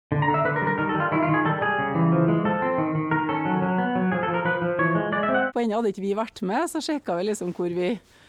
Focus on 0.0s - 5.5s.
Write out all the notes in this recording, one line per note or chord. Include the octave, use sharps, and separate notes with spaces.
D3
A#5
D3
E5
D3 B4
A#4
G3
A#4
D#3 A#4
A4
G3
F4
D#3 E4
F4
D#3 G#4
G3 A4
G3 G#4
C#3
E3
F3
G#3
F3 A4
C4
D#3
D#3
D#3 A#4
C#4 A4
F#3
F#3
B3
F#3
F3 G#4
A4
F3
A#4
F3 B4
F3
E3 C#5
G#3
G#3 D5
E5
C4
F#5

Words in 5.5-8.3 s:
Og ennå hadde ikke vi vært med, så sjekka vi liksom hvor vi